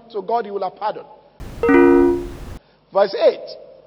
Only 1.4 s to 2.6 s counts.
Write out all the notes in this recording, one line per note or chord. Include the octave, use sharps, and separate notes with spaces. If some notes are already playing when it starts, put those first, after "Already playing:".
A#4
C#4
F4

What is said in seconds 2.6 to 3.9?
Verse 8.